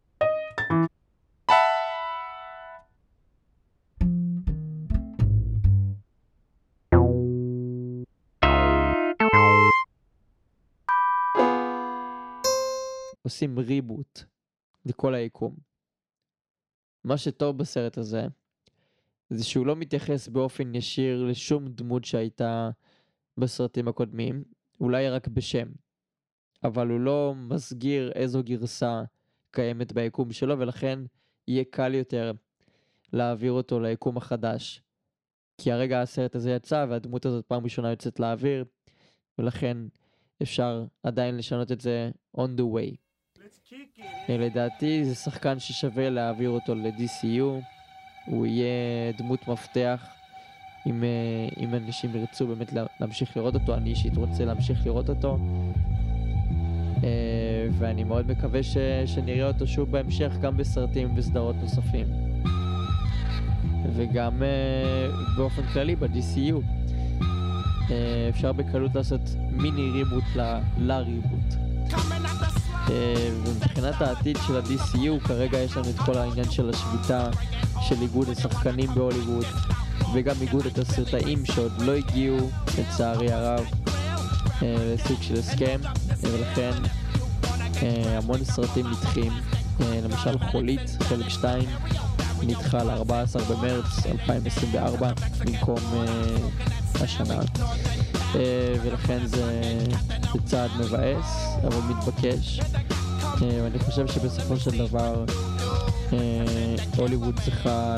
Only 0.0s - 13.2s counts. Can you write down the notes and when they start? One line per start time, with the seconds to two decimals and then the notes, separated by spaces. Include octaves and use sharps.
0.21 D#5
0.58 A6
0.70 E3
1.49 E5 F#5 A5 B5
4.01 F3
4.47 D#3 B3
4.90 A3 C4
5.19 A1 G#2
5.64 G2
6.92 F2 B2
8.43 C#2 D#4 F4 E5
9.20 A3 A4
9.33 G#2 C6
10.89 B5 D6 G6
11.35 B3 F4 G#4
12.44 C5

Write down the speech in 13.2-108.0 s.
עושים ריבוט לכל היקום. מה שטוב בסרט הזה, זה שהוא לא מתייחס באופן ישיר לשום דמות שהייתה בסרטים הקודמים, אולי רק בשם. אבל הוא לא מסגיר איזו גרסה קיימת ביקום שלו, ולכן יהיה קל יותר להעביר אותו ליקום החדש. כי הרגע הסרט הזה יצא והדמות הזאת פעם ראשונה יוצאת לאוויר, ולכן אפשר עדיין לשנות את זה on the way. לדעתי זה שחקן ששווה להעביר אותו ל-DCU, הוא יהיה דמות מפתח. אם, אם אנשים ירצו באמת להמשיך לראות אותו, אני אישית רוצה להמשיך לראות אותו. ואני מאוד מקווה ש, שנראה אותו שוב בהמשך גם בסרטים וסדרות נוספים. וגם באופן כללי ב-DCU. Uh, אפשר בקלות לעשות מיני ריבוט לריבוט. Uh, ומבחינת העתיד של ה-DCU כרגע יש לנו את כל העניין של השביתה של איגוד השחקנים בהוליווד וגם איגוד התסרטאים שעוד לא הגיעו לצערי הרב uh, לסוג של הסכם ולכן המון סרטים נדחים למשל חולית חלק 2 נדחה ל-14 במרץ 2024 במקום uh, השנה. uh, ולכן זה, זה צעד מבאס אבל מתבקש. uh, ואני חושב שבסופו של דבר הוליווד צריכה